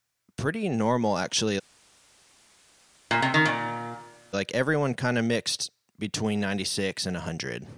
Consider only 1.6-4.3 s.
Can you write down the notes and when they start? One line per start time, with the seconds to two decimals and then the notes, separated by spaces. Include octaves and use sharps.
3.11 A#2
3.22 C3
3.34 D#3
3.45 A#2